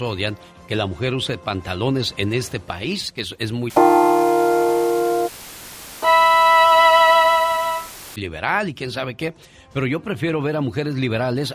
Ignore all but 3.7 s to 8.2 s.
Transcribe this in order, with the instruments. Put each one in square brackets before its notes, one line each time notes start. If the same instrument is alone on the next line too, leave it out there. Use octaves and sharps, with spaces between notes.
[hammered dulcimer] D#3 F4 A5
[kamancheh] E5 B5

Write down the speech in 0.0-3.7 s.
odian que la mujer use pantalones en este país, que es, es muy